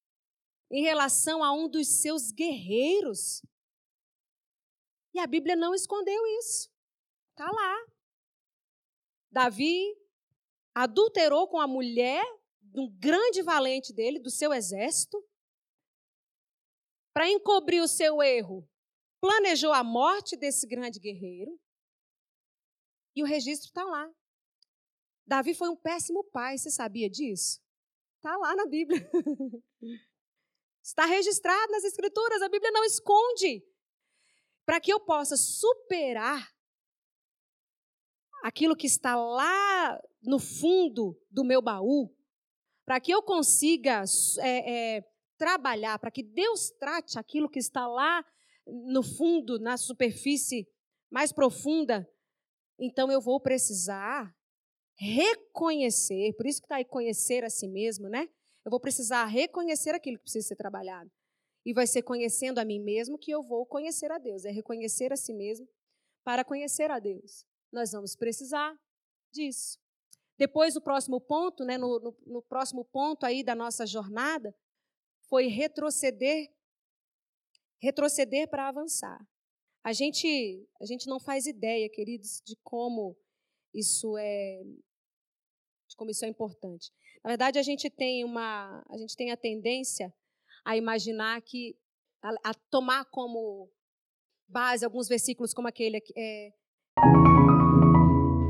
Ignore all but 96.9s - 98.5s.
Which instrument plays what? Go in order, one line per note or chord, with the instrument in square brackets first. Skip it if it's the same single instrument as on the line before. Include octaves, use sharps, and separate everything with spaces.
[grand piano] A#5
E2 C#3 E3 G#5
C#6
C#6
E2 C#3 E3 B5
D#6
C#6
E2 C#3 E3
C#6
B5
E2 C#3 E3